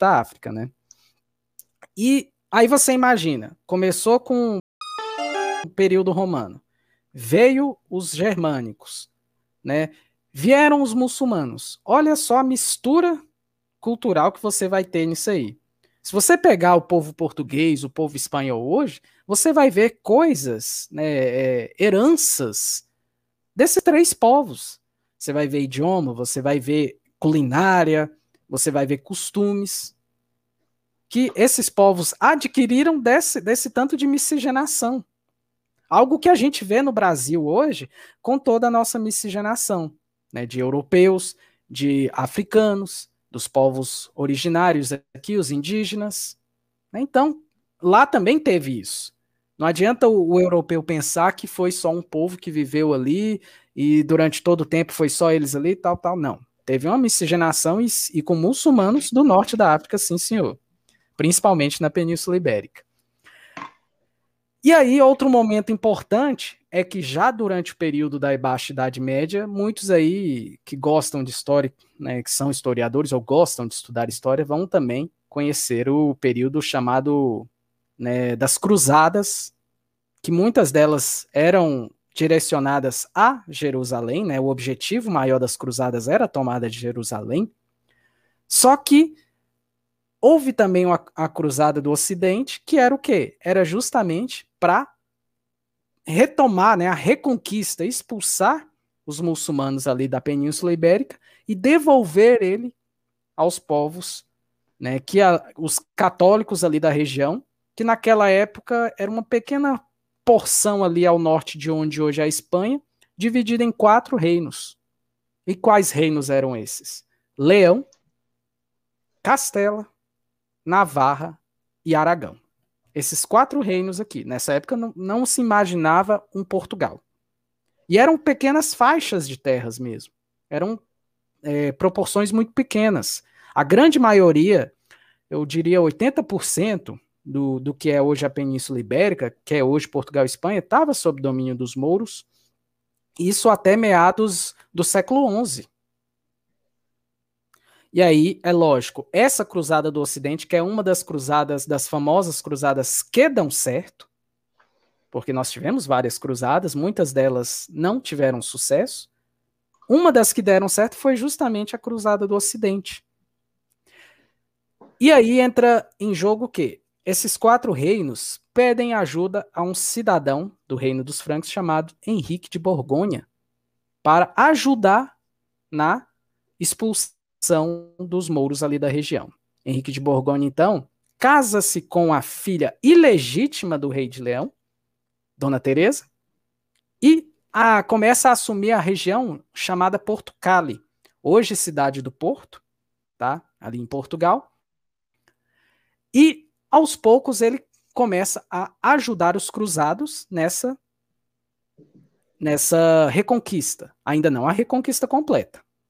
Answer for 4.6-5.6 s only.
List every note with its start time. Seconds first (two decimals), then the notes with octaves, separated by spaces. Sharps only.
4.81 D#6
4.98 A4
5.18 D4 F5
5.34 G4 G#5